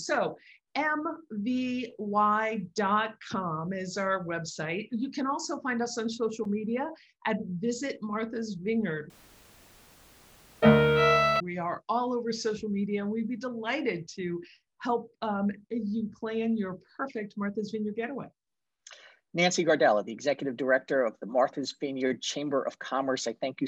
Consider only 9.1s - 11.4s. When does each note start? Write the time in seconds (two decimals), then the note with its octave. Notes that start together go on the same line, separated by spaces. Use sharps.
10.63 D2 A3 A#4 D#5
10.97 E5